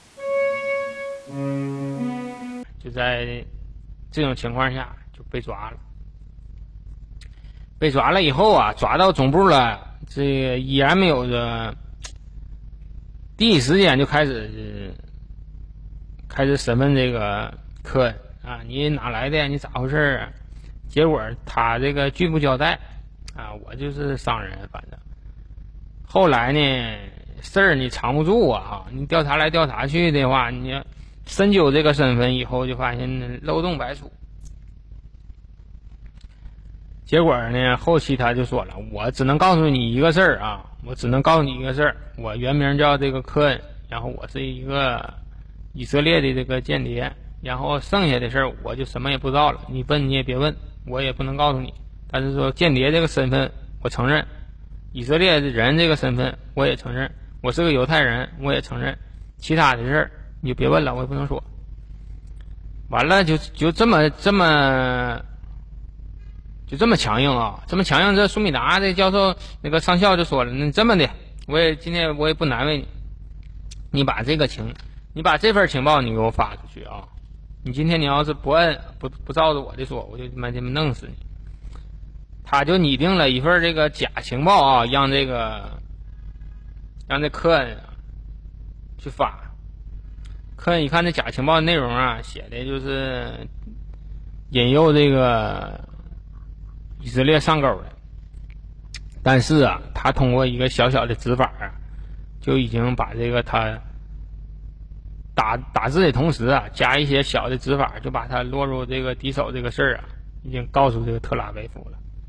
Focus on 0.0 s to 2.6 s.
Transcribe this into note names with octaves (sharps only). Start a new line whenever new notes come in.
C#5
C#3
B3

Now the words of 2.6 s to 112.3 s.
就在这种情况下就被抓了。被抓了以后啊，抓到总部了，这依然没有这第一时间就开始开始审问这个科恩啊，你哪来的？你咋回事啊？结果他这个拒不交代啊，我就是商人，反正后来呢。事儿你藏不住啊！哈，你调查来调查去的话，你深究这个身份以后，就发现漏洞百出。结果呢，后期他就说了：“我只能告诉你一个事儿啊，我只能告诉你一个事儿。我原名叫这个科恩，然后我是一个以色列的这个间谍，然后剩下的事儿我就什么也不知道了。你问你也别问，我也不能告诉你。但是说间谍这个身份我承认，以色列的人这个身份我也承认。”我是个犹太人，我也承认。其他的事儿你就别问了，我也不能说。完了，就就这么这么就这么强硬啊！这么强硬，这苏米达这教授那个上校就说了：“那这么的，我也今天我也不难为你，你把这个情，你把这份情报你给我发出去啊！你今天你要是不按不不照着我的说，我就他妈他妈弄死你！”他就拟定了一份这个假情报啊，让这个。让这科恩去发，科恩一看这假情报内容啊，写的就是引诱这个以色列上钩的。但是啊，他通过一个小小的指法啊，就已经把这个他打打字的同时啊，加一些小的指法，就把他落入这个敌手这个事儿啊，已经告诉这个特拉维夫了，